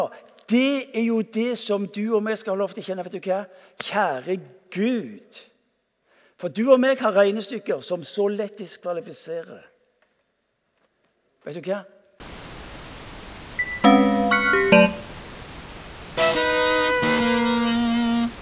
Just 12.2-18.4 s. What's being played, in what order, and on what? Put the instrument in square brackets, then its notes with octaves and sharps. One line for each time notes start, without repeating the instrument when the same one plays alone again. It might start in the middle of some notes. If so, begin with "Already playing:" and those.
[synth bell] B6
G#3 C4 C#4 B4 F5
C#6 F6 F#6 B6 C#7
G4
F#3 A3 D5 A5 D#7 F#7
[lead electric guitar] F4 B4 [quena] E5
[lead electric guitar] D#4 [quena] B4
[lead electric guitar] A#3 D#4
A#3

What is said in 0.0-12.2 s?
nå, Det er jo det som du og vi skal ha lov til å kjenne. vet du hva? Kjære Gud. For du og meg har regnestykker som så lett diskvalifiserer. Vet du hva?